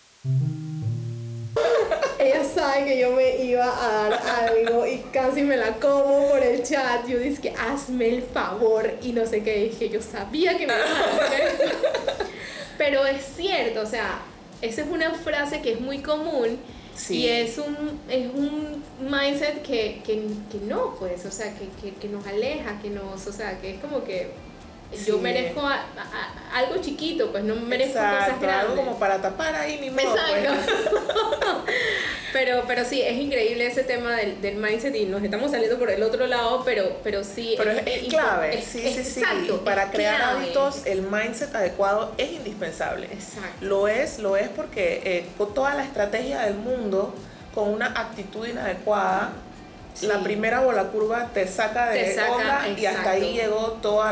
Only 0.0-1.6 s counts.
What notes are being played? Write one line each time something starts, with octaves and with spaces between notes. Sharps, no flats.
C3
D#3
A2
A#2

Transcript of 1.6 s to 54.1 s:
Ella sabe que yo me iba a dar algo y casi me la como por el chat. Yo dije que hazme el favor y no sé qué. Dije, yo sabía que me ibas a hacer eso. Pero es cierto, o sea, esa es una frase que es muy común Sí. y es un, es un mindset que, que, que no, pues, o sea, que, que, que nos aleja, que nos, o sea, que es como que yo merezco a- a- a- algo chiquito, pues no merezco cosas Exacto, algo grandes. como para tapar ahí mi modo. pues. Pero, pero sí, es increíble ese tema del, del mindset y nos estamos saliendo por el otro lado, pero, pero sí. Pero es, clave, es- sí, sí, sí. exacto, Para crear clave. hábitos, el mindset adecuado es indispensable. Exacto. Lo es, lo es porque eh, con toda la estrategia del mundo, con una actitud inadecuada, Sí. la primera bola curva te saca de Te saca, onda y hasta ahí llegó toda